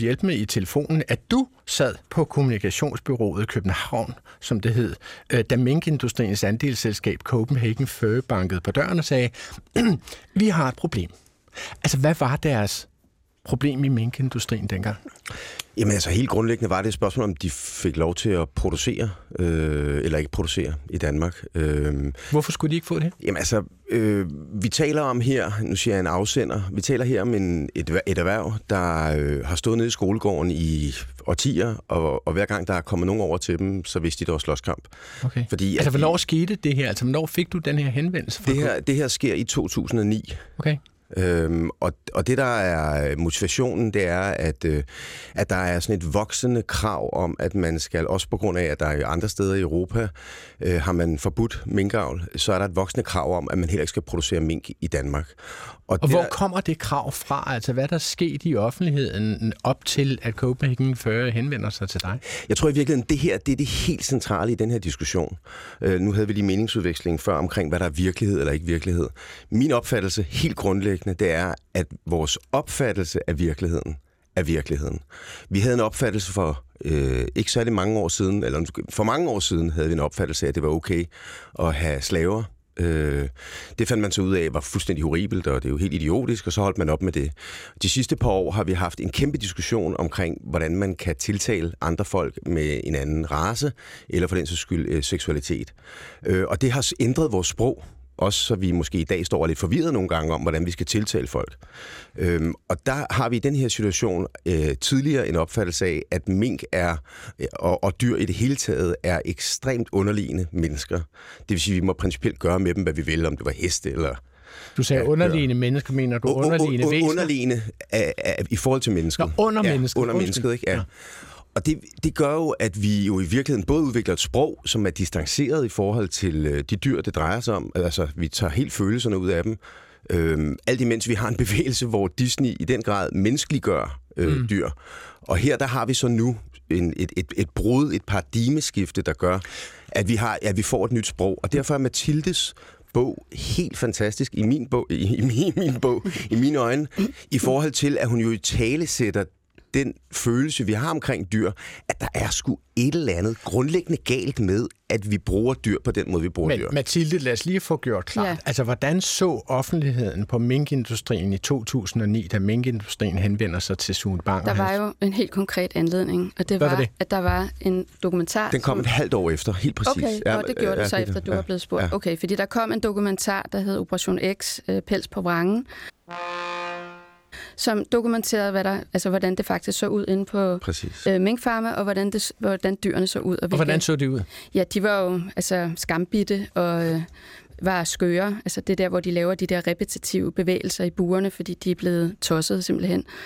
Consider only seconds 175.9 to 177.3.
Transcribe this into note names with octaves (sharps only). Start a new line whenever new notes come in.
F3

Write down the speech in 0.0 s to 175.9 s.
hjælp med i telefonen, at du sad på kommunikationsbyrået København, som det hed, øh, da minkindustriens andelsselskab Copenhagen Fur bankede på døren og sagde, vi har et problem. Altså, hvad var deres problem i minkindustrien dengang? Jamen altså helt grundlæggende var det et spørgsmål, om de fik lov til at producere, øh, eller ikke producere i Danmark. Øh, Hvorfor skulle de ikke få det? Jamen altså, øh, vi taler om her, nu siger jeg en afsender, vi taler her om en, et, et erhverv, der øh, har stået nede i skolegården i årtier, og, og hver gang der er kommet nogen over til dem, så vidste de, der var slåskamp. Okay. Fordi, altså, hvornår de, skete det her? Altså, hvornår fik du den her henvendelse? Det her, det her sker i 2009. Okay. Øhm, og, og det, der er motivationen, det er, at, øh, at der er sådan et voksende krav om, at man skal, også på grund af, at der er andre steder i Europa, øh, har man forbudt minkavl, så er der et voksende krav om, at man heller ikke skal producere mink i Danmark. Og, og hvor der, kommer det krav fra? Altså, hvad der sket i offentligheden op til, at Copenhagen Fur henvender sig til dig? Jeg tror i virkeligheden, det her det er det helt centrale i den her diskussion. Øh, nu havde vi lige meningsudveksling før omkring, hvad der er virkelighed eller ikke virkelighed. Min opfattelse, helt grundlæggende, det er, at vores opfattelse af virkeligheden er virkeligheden. Vi havde en opfattelse for øh, ikke særlig mange år siden, eller for mange år siden havde vi en opfattelse af, at det var okay at have slaver Øh, det fandt man så ud af var fuldstændig horribelt, og det er jo helt idiotisk, og så holdt man op med det. De sidste par år har vi haft en kæmpe diskussion omkring, hvordan man kan tiltale andre folk med en anden race, eller for den sags skyld øh, seksualitet. Øh, og det har ændret vores sprog også så vi måske i dag står lidt forvirret nogle gange om, hvordan vi skal tiltale folk. Øhm, og der har vi i den her situation øh, tidligere en opfattelse af, at mink er, øh, og, og dyr i det hele taget, er ekstremt underliggende mennesker. Det vil sige, at vi må principielt gøre med dem, hvad vi vil, om det var heste eller du sagde ja, underliggende mennesker, mener du underliggende væsener? Underliggende af, af, i forhold til mennesket. Nå, under ja, mennesket. Under mennesket, ikke? Ja. ja. Og det, det gør jo, at vi jo i virkeligheden både udvikler et sprog, som er distanceret i forhold til øh, de dyr, det drejer sig om. Altså, vi tager helt følelserne ud af dem. Øhm, alt imens vi har en bevægelse, hvor Disney i den grad menneskeliggør øh, mm. dyr. Og her der har vi så nu en, et, et, et brud, et paradigmeskifte, der gør, at vi, har, at vi får et nyt sprog. Og derfor er Mathildes bog helt fantastisk i min bog, i, i min, min bog, i mine øjne, i forhold til, at hun jo i tale sætter den følelse, vi har omkring dyr, at der er sgu et eller andet grundlæggende galt med, at vi bruger dyr på den måde, vi bruger Men, dyr. Mathilde, lad os lige få gjort klart. Ja. Altså, hvordan så offentligheden på minkindustrien i 2009, da minkindustrien henvender sig til Sune Bang? Der var jo en helt konkret anledning, og det var, var det? at der var en dokumentar... Den kom som... et halvt år efter, helt præcis. Okay, ja, og det gjorde ja, det så, efter du ja, var blevet spurgt. Ja. Okay, fordi der kom en dokumentar, der hed Operation X, øh, Pels på vrangen,